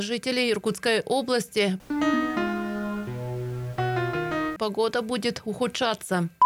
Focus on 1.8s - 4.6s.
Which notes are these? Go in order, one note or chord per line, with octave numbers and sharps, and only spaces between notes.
D4
D#4
B3
G#3 F4
B2
B2 F#4
F4
D#3 F4
D#4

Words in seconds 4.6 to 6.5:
погода будет ухудшаться.